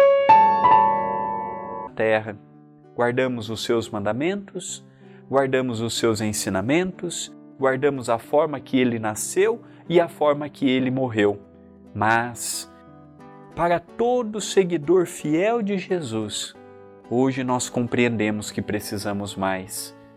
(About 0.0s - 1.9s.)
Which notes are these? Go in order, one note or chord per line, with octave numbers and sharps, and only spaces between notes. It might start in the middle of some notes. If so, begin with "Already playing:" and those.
Already playing: C#5
A5
B5
A5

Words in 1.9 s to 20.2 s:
terra. Guardamos os seus mandamentos, guardamos os seus ensinamentos, guardamos a forma que ele nasceu e a forma que ele morreu. Mas, para todo seguidor fiel de Jesus, hoje nós compreendemos que precisamos mais.